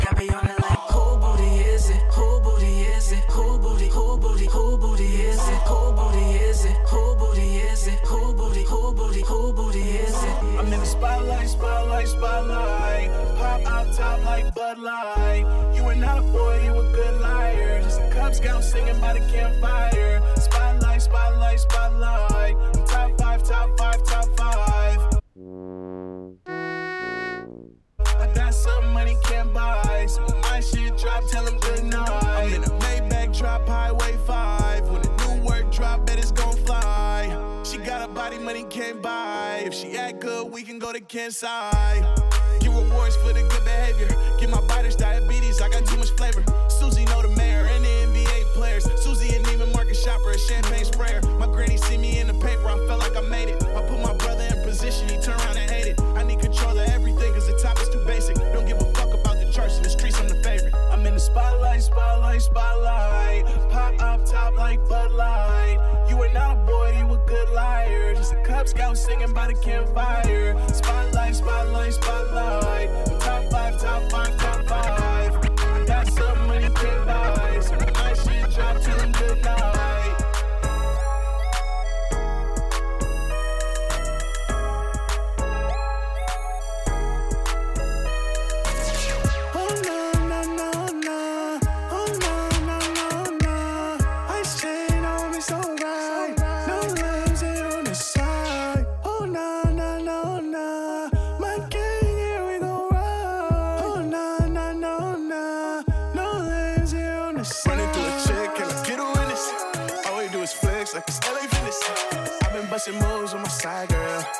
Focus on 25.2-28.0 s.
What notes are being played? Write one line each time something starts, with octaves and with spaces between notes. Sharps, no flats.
F#2
E3 F#4
A#1